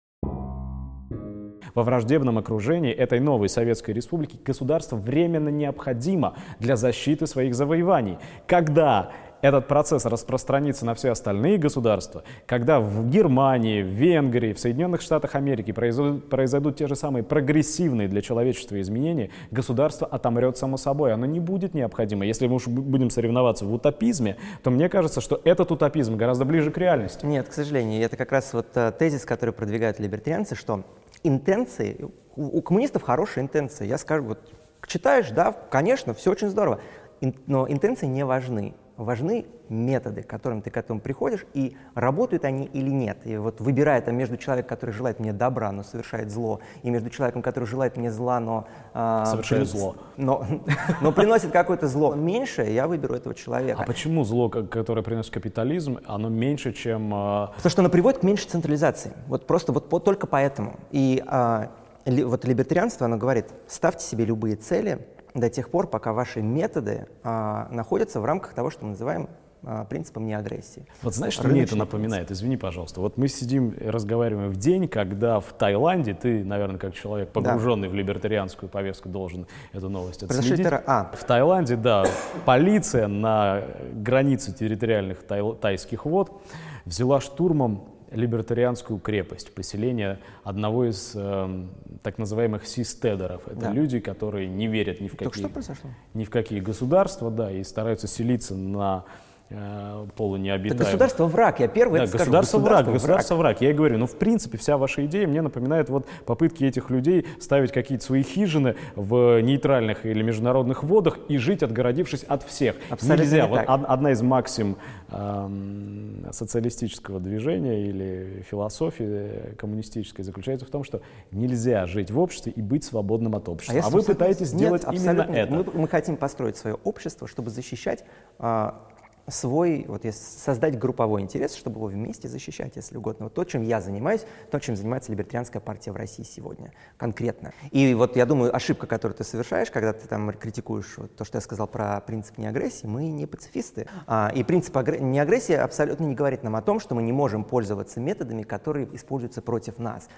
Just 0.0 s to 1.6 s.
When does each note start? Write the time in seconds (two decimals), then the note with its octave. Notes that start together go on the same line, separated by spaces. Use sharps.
0.22 C2
1.11 G#2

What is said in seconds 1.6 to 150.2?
Во враждебном окружении этой новой Советской Республики государство временно необходимо для защиты своих завоеваний. Когда этот процесс распространится на все остальные государства, когда в Германии, в Венгрии, в Соединенных Штатах Америки произойдут, произойдут те же самые прогрессивные для человечества изменения, государство отомрет само собой. Оно не будет необходимо. Если мы уж будем соревноваться в утопизме, то мне кажется, что этот утопизм гораздо ближе к реальности. Нет, к сожалению. Это как раз вот э, тезис, который продвигают либертарианцы, что интенции, у, коммунистов хорошие интенции. Я скажу, вот читаешь, да, конечно, все очень здорово, но интенции не важны важны методы, к которым ты к этому приходишь, и работают они или нет. И вот выбирая там между человеком, который желает мне добра, но совершает зло, и между человеком, который желает мне зла, но... Э, совершает зло. Но, но приносит какое-то зло меньше, я выберу этого человека. А почему зло, которое приносит капитализм, оно меньше, чем... Э... Потому что оно приводит к меньшей централизации. Вот просто вот, вот только поэтому. И э, ли, вот либертарианство, оно говорит, ставьте себе любые цели, до тех пор, пока ваши методы а, находятся в рамках того, что мы называем а, принципом неагрессии. Вот знаешь, что мне это напоминает? Принцип. Извини, пожалуйста. Вот мы сидим и разговариваем в день, когда в Таиланде, ты, наверное, как человек, погруженный да. в либертарианскую повестку, должен эту новость отследить. Тера... А. В Таиланде, да, полиция на границе территориальных тай... тайских вод взяла штурмом либертарианскую крепость, поселение одного из э, так называемых систедеров. Это да. люди, которые не верят ни в какие, ни в какие государства, да, и стараются селиться на э, полунеобитаемых. государство враг, я первый да, это государство, скажу. Государство враг, государство враг. Я и говорю, ну в принципе вся ваша идея мне напоминает вот попытки этих людей ставить какие-то свои хижины в нейтральных или международных водах и жить, отгородившись от всех. Абсолютно Нельзя. Не вот одна из максим эм, социалистического движения или философии коммунистической заключается в том, что нельзя жить в обществе и быть свободным от общества. А, а вы пытаетесь сделать именно это. Мы, мы хотим построить свое общество, чтобы защищать э, свой, вот создать групповой интерес, чтобы его вместе защищать, если угодно. Вот то, чем я занимаюсь, то, чем занимается либертарианская партия в России сегодня, конкретно. И вот я думаю, ошибка, которую ты совершаешь, когда ты там критикуешь вот, то, что я сказал про принцип неагрессии, мы не пацифисты. А, и принцип неагрессии абсолютно не говорит нам о том, что мы не можем пользоваться методами, которые используются против нас.